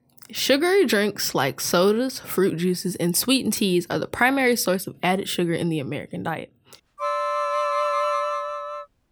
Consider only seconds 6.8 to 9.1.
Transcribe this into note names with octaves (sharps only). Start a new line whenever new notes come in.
D5 C6 D6 E6